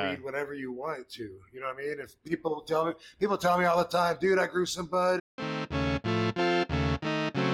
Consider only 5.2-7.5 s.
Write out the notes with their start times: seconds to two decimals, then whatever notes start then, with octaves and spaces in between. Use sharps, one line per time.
5.38 D#3 A3 C4
5.71 D#2 C#3 A3 C#4
6.04 A2 F3 A3
6.36 F3 C4 F4 A4
6.69 D#2 C#3 A3
7.02 D#3 A3 D#4
7.35 C#3 F#3 A3 C4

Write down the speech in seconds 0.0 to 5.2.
your weed whatever you want to. You know what I mean? If people tell me, people tell me all the time, dude, I grew some bud